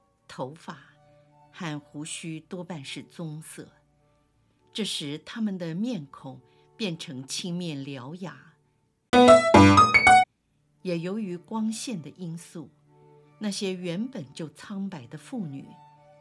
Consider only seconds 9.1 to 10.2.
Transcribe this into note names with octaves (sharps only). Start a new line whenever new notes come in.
B3
E5
G2
D#6
C#7
F#5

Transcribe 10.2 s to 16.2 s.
也由于光线的因素，那些原本就苍白的妇女，